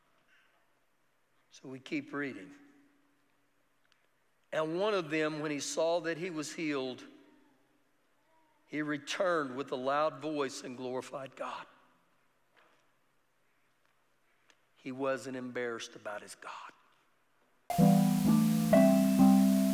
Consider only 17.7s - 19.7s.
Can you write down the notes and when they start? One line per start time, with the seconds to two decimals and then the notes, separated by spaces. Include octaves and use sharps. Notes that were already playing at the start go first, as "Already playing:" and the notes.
Already playing: F5
17.78 E3 G3 B3
18.25 E3 A3 D4
18.72 G3 C4 E5
19.19 G3 C4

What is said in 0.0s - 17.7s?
So we keep reading. And one of them, when he saw that he was healed, he returned with a loud voice and glorified God. He wasn't embarrassed about his God